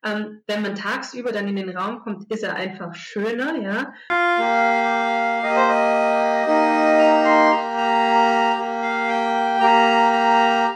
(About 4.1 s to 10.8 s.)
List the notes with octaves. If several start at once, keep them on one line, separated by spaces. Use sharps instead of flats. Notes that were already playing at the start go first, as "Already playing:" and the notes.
Already playing: F4 F5
A#3 G4
A#3 G4 D#5
C5
D#5
A#3 D#4 G4
A#5
C6
A#3 G4 A#5
A#5
A#3 G4
F5
G5
A#3 G4 A#5
A#5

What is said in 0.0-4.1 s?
Ähm, wenn man tagsüber dann in den Raum kommt, ist er einfach schöner, ja.